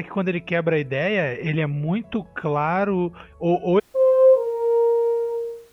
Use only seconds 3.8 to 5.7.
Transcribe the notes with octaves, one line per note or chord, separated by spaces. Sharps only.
C5
A#4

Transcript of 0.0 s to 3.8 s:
é que quando ele quebra a ideia, ele é muito claro, ou, ou,